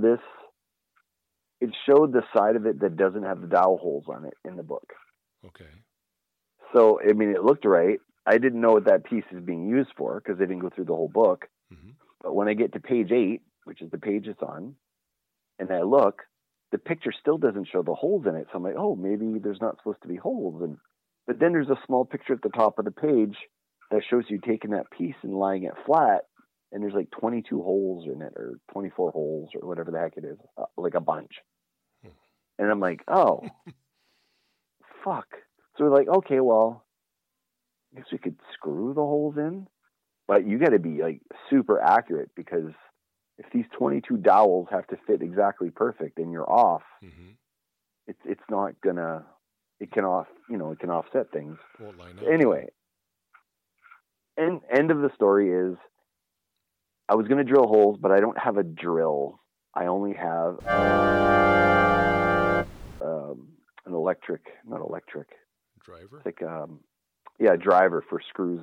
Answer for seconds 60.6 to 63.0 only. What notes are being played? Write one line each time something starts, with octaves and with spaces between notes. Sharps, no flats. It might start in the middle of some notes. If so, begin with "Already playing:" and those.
G2 F3 G#3 D5 F5 G5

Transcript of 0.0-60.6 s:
this, it showed the side of it that doesn't have the dowel holes on it in the book. Okay. So I mean, it looked right. I didn't know what that piece is being used for because I didn't go through the whole book. hmm But when I get to page eight, which is the page it's on, and I look, the picture still doesn't show the holes in it. So I'm like, oh, maybe there's not supposed to be holes. And but then there's a small picture at the top of the page that shows you taking that piece and lying it flat, and there's like 22 holes in it, or 24 holes, or whatever the heck it is, uh, like a bunch. Hmm. And I'm like, oh, fuck. So we're like, okay, well, I guess we could screw the holes in, but you got to be like super accurate because if these 22 dowels have to fit exactly perfect and you're off, hmm it's it's not gonna. It can off, you know, it can offset things. Up. Anyway, end end of the story is, I was gonna drill holes, but I don't have a drill. I only have